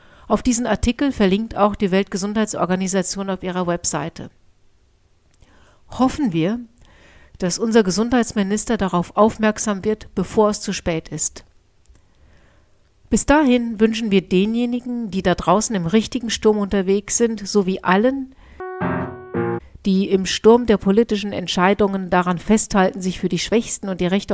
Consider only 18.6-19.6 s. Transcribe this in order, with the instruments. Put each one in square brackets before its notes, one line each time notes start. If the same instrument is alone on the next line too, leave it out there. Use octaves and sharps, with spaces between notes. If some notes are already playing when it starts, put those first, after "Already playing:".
Already playing: [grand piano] F#4
G1 F2 C3
A#2 F3 A#3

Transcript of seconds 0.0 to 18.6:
Auf diesen Artikel verlinkt auch die Weltgesundheitsorganisation auf ihrer Webseite hoffen wir, dass unser Gesundheitsminister darauf aufmerksam wird, bevor es zu spät ist. Bis dahin wünschen wir denjenigen, die da draußen im richtigen Sturm unterwegs sind, sowie allen,